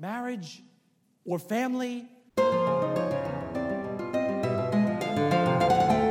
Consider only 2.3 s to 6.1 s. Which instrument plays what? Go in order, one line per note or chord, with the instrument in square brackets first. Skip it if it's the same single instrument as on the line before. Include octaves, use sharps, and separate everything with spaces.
[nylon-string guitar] A#3 C5
F3
C#3
D#4
F3 C#5
C#3
E2
E2
C4 D5
G3
B2
F4
C4 D#5
G3
B2 E5
B2
G#3 D#5
F3
D3 F5
D3
F3 F5
C3
D2 F5
F#5
D2
F#5
A3 G5